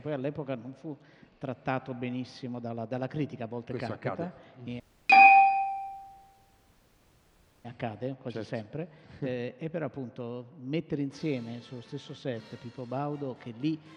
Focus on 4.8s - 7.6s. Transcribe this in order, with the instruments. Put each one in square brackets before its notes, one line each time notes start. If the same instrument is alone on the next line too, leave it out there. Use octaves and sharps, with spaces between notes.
[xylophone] G5 D#7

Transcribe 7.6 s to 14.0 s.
accade quasi Certo. sempre, eh, e però appunto mettere insieme sullo stesso set Pippo Baudo, che lì,